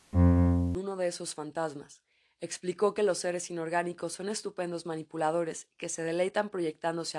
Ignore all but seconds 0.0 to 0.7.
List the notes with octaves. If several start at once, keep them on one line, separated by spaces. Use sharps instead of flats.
F2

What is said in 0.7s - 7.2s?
uno de esos fantasmas. Explicó que los seres inorgánicos son estupendos manipuladores que se deleitan proyectándose